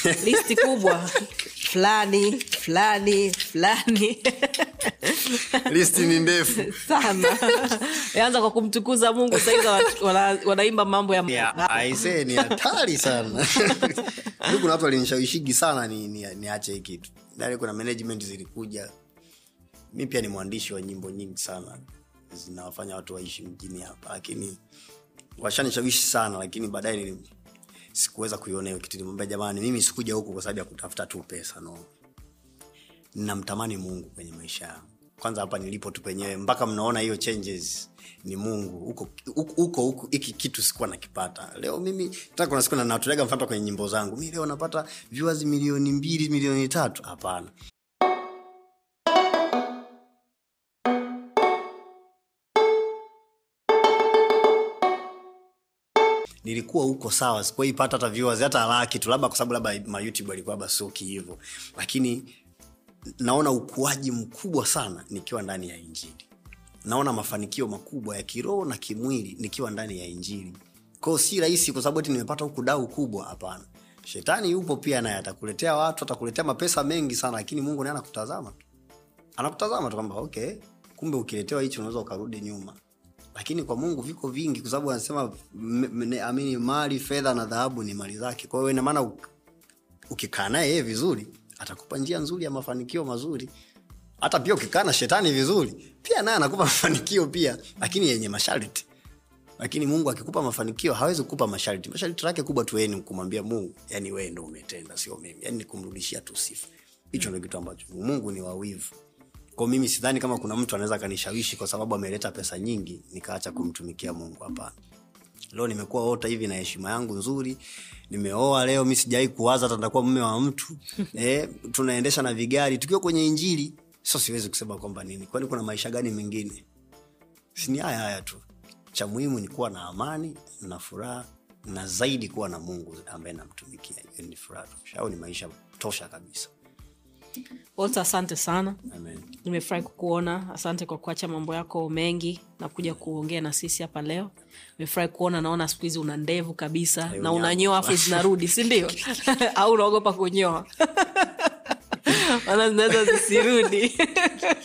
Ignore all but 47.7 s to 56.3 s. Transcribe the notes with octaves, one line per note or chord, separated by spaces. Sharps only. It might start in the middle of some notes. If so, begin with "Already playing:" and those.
F#4
E4
F#4
E4
B3
B3
A4
F#4
A4
A4
A4
A4
A4
A4
A4
F#4
A4